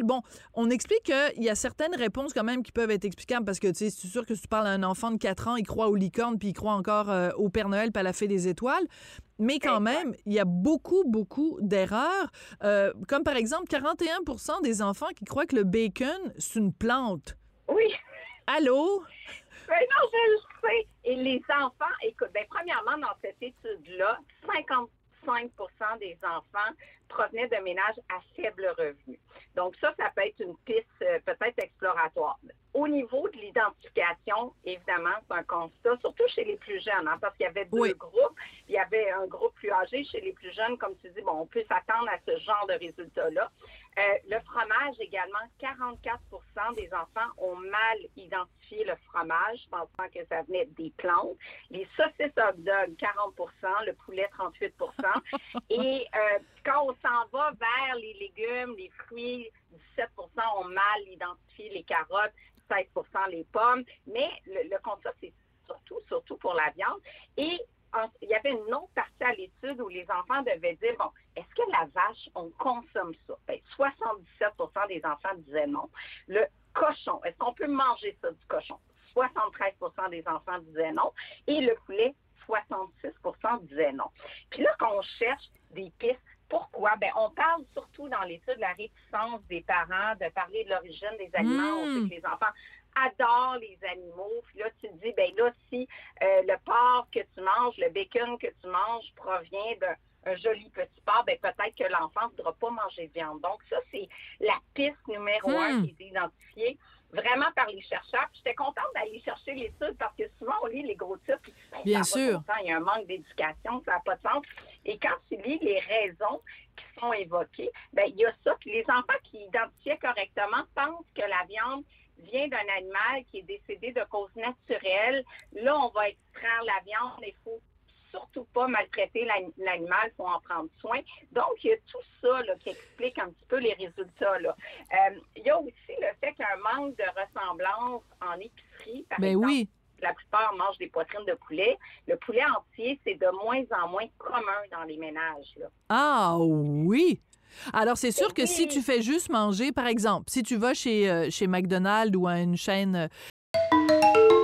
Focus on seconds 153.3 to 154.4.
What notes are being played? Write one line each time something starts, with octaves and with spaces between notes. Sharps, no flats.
E5
D#4
D#5
G#5
A4
F4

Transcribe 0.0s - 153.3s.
Bon, on explique qu'il y a certaines réponses quand même qui peuvent être explicables parce que, tu sais, c'est sûr que tu parles à un enfant de 4 ans, il croit aux licornes, puis il croit encore euh, au Père Noël, puis à la fée des étoiles. Mais quand même, il y a beaucoup, beaucoup d'erreurs. Euh, comme par exemple, 41 des enfants qui croient que le bacon, c'est une plante. Oui. Allô? Oui, non, je le sais. Et les enfants, écoute, ben, premièrement, dans cette étude-là, 55% des enfants provenaient de ménages à faible revenu. Donc ça, ça peut être une piste euh, peut-être exploratoire. Au niveau de l'identification, évidemment, c'est un constat, surtout chez les plus jeunes, hein, parce qu'il y avait deux groupes. Il y avait un groupe plus âgé chez les plus jeunes, comme tu dis, bon, on peut s'attendre à ce genre de résultats-là. Euh, le fromage également, 44% des enfants ont mal identifié le fromage, pensant que ça venait des plantes. Les saucisses hot dog, 40% le poulet, 38% Et euh, quand on s'en va vers les légumes, les fruits, 17% ont mal identifié les carottes, 16% les pommes. Mais le, le constat, c'est surtout, surtout pour la viande. Il y avait une autre partie à l'étude où les enfants devaient dire, bon, est-ce que la vache, on consomme ça? 77% ben, des enfants disaient non. Le cochon, est-ce qu'on peut manger ça du cochon? 73% des enfants disaient non. Et le poulet, 66% disaient non. Puis là, quand on cherche des pistes, pourquoi? Ben, on parle surtout dans l'étude de la réticence des parents de parler de l'origine des aliments. On sait que les enfants adorent les animaux. Puis là, tu te dis, ben là, si euh, le porc que tu manges, le bacon que tu manges provient d'un un joli petit porc, ben peut-être que l'enfant ne voudra pas manger de viande. Donc, ça, c'est la piste numéro un Hmm. qui est identifiée vraiment par les chercheurs. Puis J'étais contente d'aller chercher l'étude parce que souvent, on lit les gros titres. puis, ben, Bien ça a pas sûr. de sens, Il y a un manque d'éducation, ça n'a pas de sens. Et quand tu lis les raisons qui sont évoquées, ben, il y a ça. Puis les enfants qui identifiaient correctement pensent que la viande vient d'un animal qui est décédé de cause naturelle. Là, on va extraire la viande. Il faut surtout pas maltraiter l'ani- l'animal, il faut en prendre soin. Donc, il y a tout ça là, qui explique un petit peu les résultats. Là. Euh, il y a aussi le fait qu'il y a un manque de ressemblance en épicerie. Par Ben exemple, oui. la plupart mangent des poitrines de poulet. Le poulet entier, c'est de moins en moins commun dans les ménages. Là. Ah oui. Alors, c'est sûr que si tu fais juste manger, par exemple, si tu vas chez, euh, chez McDonald's ou à une chaîne euh,